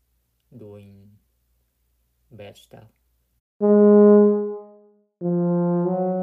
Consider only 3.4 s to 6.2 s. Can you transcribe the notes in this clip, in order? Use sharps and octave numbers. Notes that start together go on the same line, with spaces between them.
G#3
F3
F#3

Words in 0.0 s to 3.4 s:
doing bad stuff.